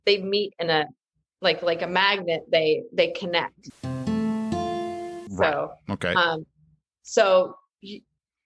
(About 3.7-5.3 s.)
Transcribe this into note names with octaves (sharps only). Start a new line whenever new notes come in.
C3
A3
F4